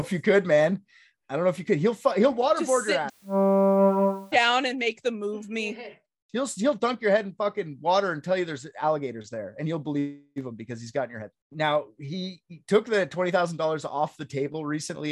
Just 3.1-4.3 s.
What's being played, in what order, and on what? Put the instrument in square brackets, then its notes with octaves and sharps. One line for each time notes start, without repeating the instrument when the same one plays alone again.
[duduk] G3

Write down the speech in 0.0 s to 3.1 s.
if you could, man. I don't know if you could. He'll fu- he'll waterboard Just your ass.